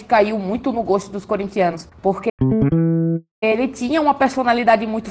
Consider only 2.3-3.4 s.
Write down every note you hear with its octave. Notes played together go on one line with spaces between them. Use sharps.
C3
A3
C#3
E3